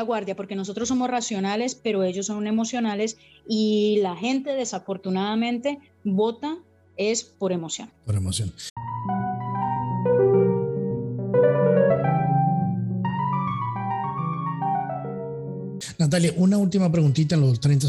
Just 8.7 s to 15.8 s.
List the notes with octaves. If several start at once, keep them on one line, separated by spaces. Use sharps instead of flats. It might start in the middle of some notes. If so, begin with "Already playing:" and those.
A#2 A#5
B5
A#2
G3 F#5
B2
B2
B5
G3
G5
B2 A#5
B2
F#3
B2 B4
B2 G4
F#3 A#4
C#3
C#3
G3
B2
B2
G3
C#3 B4
D5
C#3
B4
F#3 A#4
G3 C#5
C#3 E5
E3 G5
C#3
C#3
F#3
A#2
A#2
F#3
C#3 A#5
C#3 B5
F#3 D6
A#2 C#6
A#2 B5
G3 G5
G3 A#5
C#3 C#6
E3 D6
C#3 C#6
C#3 A#5
G3 G5
C#3 F#5
C#3 E5
G3 A#4
C#3
C#3
F#3
G3